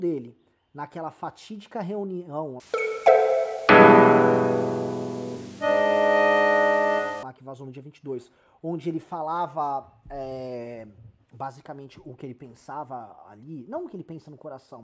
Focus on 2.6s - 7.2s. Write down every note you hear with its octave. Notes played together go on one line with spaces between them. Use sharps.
A4 C#7
A4 C5 E5 F#5
G2 B2 E3 F#3 G#3
G#2 D4 D#5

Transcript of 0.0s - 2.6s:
dele naquela fatídica reunião